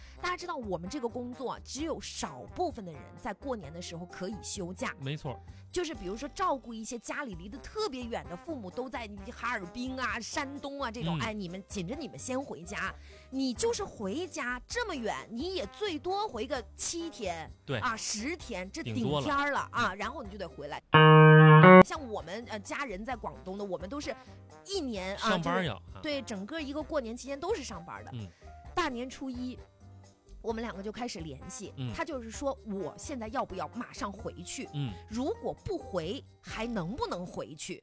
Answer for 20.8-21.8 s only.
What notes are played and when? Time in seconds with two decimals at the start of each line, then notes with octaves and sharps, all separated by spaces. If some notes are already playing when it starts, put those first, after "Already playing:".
20.94 D#3
21.63 F#3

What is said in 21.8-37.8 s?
像我们呃家人在广东的，我们都是一年啊，上班要。啊对，整个一个过年期间都是上班的。嗯大年初一，我们两个就开始联系。嗯他就是说，我现在要不要马上回去？嗯，如果不回，还能不能回去？